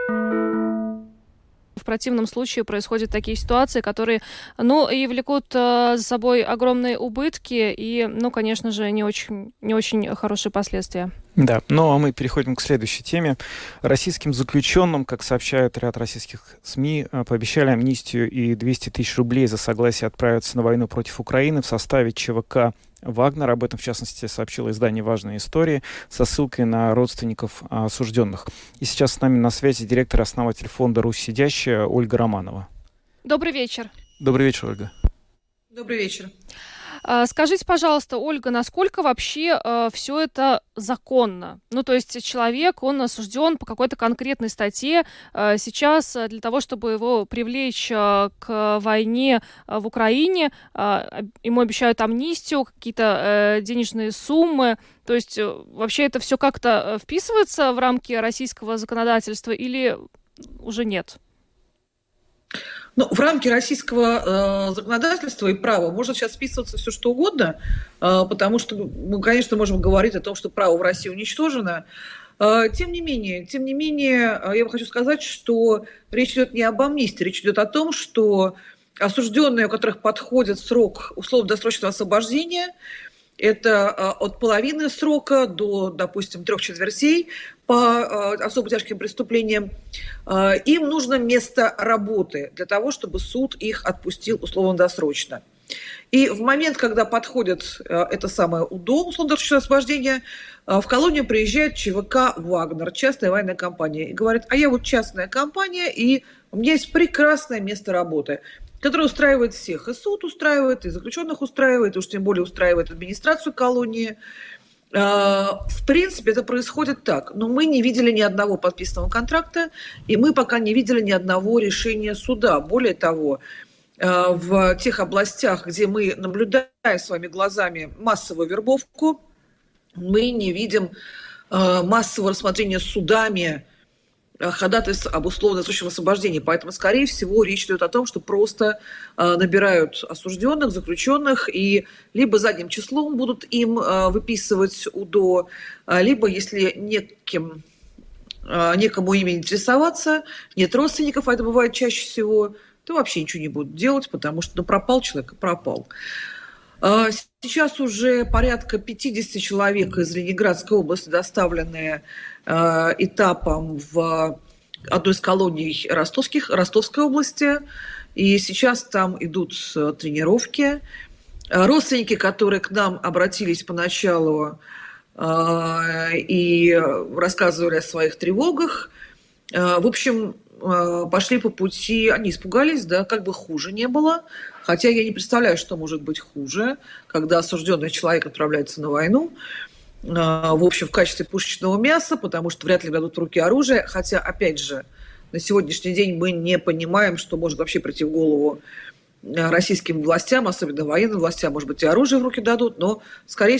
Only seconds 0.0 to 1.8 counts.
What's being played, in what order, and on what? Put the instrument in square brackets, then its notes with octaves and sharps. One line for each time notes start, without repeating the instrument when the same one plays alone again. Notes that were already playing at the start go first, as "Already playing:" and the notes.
Already playing: [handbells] B4
A3
E4 A4
A3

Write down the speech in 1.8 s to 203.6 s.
В противном случае происходят такие ситуации, которые, ну, и влекут э, за собой огромные убытки и, ну, конечно же, не очень, не очень хорошие последствия. Да, ну а мы переходим к следующей теме. Российским заключенным, как сообщают ряд российских СМИ, э, пообещали амнистию и 200 тысяч рублей за согласие отправиться на войну против Украины в составе ЧВК Вагнер. Об этом, в частности, сообщило издание «Важные истории» со ссылкой на родственников осужденных. И сейчас с нами на связи директор и основатель фонда «Русь сидящая» Ольга Романова. Добрый вечер. Добрый вечер, Ольга. Добрый вечер. А, скажите, пожалуйста, Ольга, насколько вообще э, а, все это законно? Ну, то есть человек, он осужден по какой-то конкретной статье. Э, сейчас для того, чтобы его привлечь э, к войне э, в Украине, э, ему обещают амнистию, какие-то э, денежные суммы. То есть э, вообще это все как-то вписывается в рамки российского законодательства или уже нет? Ну, в рамки российского э, законодательства и права можно сейчас списываться все что угодно, э, потому что мы, конечно, можем говорить о том, что право в России уничтожено. Э, тем не менее, тем не менее, э, я вам хочу сказать, что речь идет не об амнистии, речь идет о том, что осужденные, у которых подходит срок условно-досрочного освобождения, это а, от половины срока до, допустим, трех четвертей по а, особо тяжким преступлениям. А, им нужно место работы для того, чтобы суд их отпустил условно-досрочно. И в момент, когда подходит это самое УДО, условно-досрочное освобождение, в колонию приезжает ЧВК «Вагнер», частная военная компания, и говорит, а я вот частная компания, и у меня есть прекрасное место работы который устраивает всех. И суд устраивает, и заключенных устраивает, и уж тем более устраивает администрацию колонии. А, в принципе, это происходит так. Но мы не видели ни одного подписанного контракта, и мы пока не видели ни одного решения суда. Более того, а, в тех областях, где мы наблюдаем своими глазами массовую вербовку, мы не видим а, массового рассмотрения судами ходатайств об условно-досрочном освобождении. Поэтому, скорее всего, речь идет о том, что просто э, набирают осужденных, заключенных, и либо задним числом будут им э, выписывать УДО, либо, если неким, некому ими интересоваться, нет родственников, а это бывает чаще всего, то вообще ничего не будут делать, потому что ну, пропал человек пропал. Сейчас уже порядка 50 человек из Ленинградской области доставлены Э, этапом в одной из колоний Ростовских, Ростовской области. И сейчас там идут тренировки. Э, родственники, которые к нам обратились поначалу э, и рассказывали о своих тревогах, в общем, пошли по пути, они испугались, да, как бы хуже не было. Хотя я не представляю, что может быть хуже, когда осужденный человек отправляется на войну. А, в общем, в качестве пушечного мяса, потому что вряд ли дадут в руки оружие. Хотя, опять же, на сегодняшний день мы не понимаем, что может вообще прийти в голову а, российским властям, особенно военным властям, может быть, и оружие в руки дадут, но, скорее